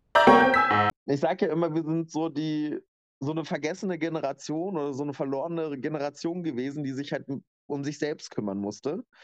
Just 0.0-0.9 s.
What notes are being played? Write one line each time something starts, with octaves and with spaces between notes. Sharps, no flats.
D5 E5 A#5 G6
A#3 B3 A#4 C#5 G5
C4 G5 G6
G#5 E6 B6
G#2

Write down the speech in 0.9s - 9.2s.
ich sage ja immer, wir sind so die so eine vergessene Generation oder so eine verlorene Generation gewesen, die sich halt um sich selbst kümmern musste.